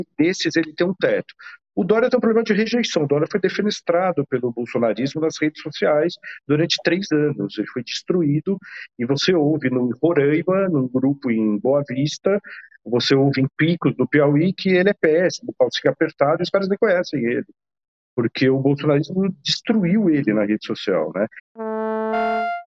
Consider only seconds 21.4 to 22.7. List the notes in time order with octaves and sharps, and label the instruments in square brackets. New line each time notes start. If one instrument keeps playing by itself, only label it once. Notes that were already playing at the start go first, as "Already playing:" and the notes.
[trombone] A3
[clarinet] F5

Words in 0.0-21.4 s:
desses, ele tem um teto. O Dória tem um problema de rejeição. O Dória foi defenestrado pelo bolsonarismo nas redes sociais durante três anos. Ele foi destruído. E você ouve no Roraima, num grupo em Boa Vista, você ouve em Picos, no Piauí, que ele é péssimo, o pau apertado e os caras nem conhecem ele porque o bolsonarismo destruiu ele na rede social, né?